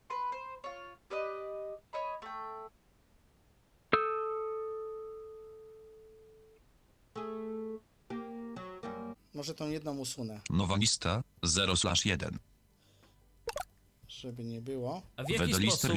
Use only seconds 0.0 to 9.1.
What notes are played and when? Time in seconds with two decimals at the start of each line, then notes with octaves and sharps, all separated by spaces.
0.10 B4 C6
0.32 C5
0.64 F4 C#5
1.10 G4 B4 D5 D#5
1.93 C#5 D#5 B5
2.22 A3 G5
3.93 A4 D#6 E6 G6
7.16 A3 G#4
8.10 A#3 G4
8.56 F#3
8.83 F#2 G3 A#3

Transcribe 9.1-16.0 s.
Może tą jedną usunę, Nowa lista 0 1. żeby nie było. A w jaki Wedolister sposób?